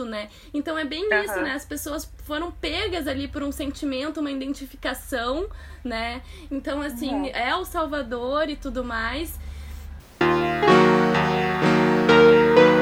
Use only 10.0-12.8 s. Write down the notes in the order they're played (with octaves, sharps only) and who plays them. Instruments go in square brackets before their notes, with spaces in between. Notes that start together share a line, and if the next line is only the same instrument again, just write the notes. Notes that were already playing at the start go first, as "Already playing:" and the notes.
[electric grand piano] D#2 [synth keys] F4
[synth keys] G#4
[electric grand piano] D#3 F#3 A#3 [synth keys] F#4
[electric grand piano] D#2
D#3 F#3 A#3
[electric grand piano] D#2 [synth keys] A#4
[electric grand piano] D#3 F#3 A#3 [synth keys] B4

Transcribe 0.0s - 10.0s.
né? Então é bem uhum. isso, né? As pessoas foram pegas ali por um sentimento, uma identificação, né? Então, assim, uhum. é o Salvador e tudo mais.